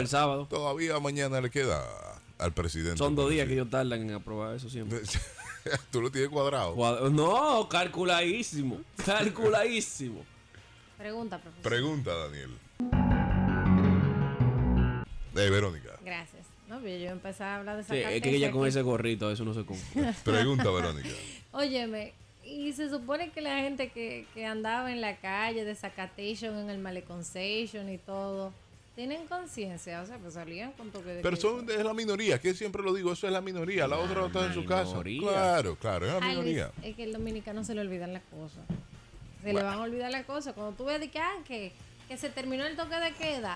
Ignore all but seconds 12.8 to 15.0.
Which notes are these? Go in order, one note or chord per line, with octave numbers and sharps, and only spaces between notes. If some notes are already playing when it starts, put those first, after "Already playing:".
Already playing: B3
F#1
F#1
F#1
F#2
F#2
F#3
C#3 G#3
C#3
C#3
B2
B1
B2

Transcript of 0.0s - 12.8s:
el sábado. Todavía mañana le queda al presidente. Son dos días que ellos tardan en aprobar eso siempre. Tú lo tienes cuadrado. Cuadro- No, calculadísimo. Calculadísimo. Pregunta, profesor. Pregunta, Daniel.